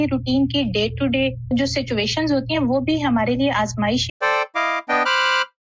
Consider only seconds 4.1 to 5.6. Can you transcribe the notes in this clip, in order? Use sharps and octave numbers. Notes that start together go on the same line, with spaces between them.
A4 C5 D5 G5
E4 D#5 F5 D6
B3 D4 D#5 G5
C5 B5 D6 F6 F#6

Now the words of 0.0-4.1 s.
روٹین کی ڈے ٹو ڈے جو سچویشن ہوتی ہیں وہ بھی ہمارے لیے آزمائش